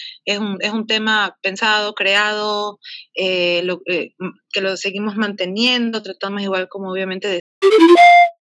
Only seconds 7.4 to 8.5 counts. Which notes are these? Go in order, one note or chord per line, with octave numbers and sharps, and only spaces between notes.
G4
A4
E4
F4
F5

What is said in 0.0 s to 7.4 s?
es un, es un tema pensado, creado, eh, lo, eh, que lo seguimos manteniendo. Tratamos igual como obviamente de